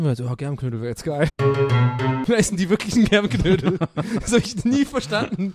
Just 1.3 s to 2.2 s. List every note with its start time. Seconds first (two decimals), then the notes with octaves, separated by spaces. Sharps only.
1.39 C#3
1.54 C#3
1.69 B2
1.99 C3